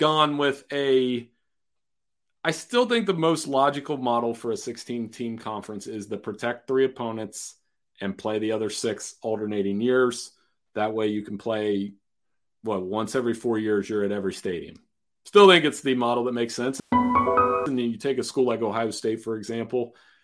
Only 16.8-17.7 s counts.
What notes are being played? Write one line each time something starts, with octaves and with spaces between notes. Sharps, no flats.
B3 B5
C#6
G4 B4 E5
D#6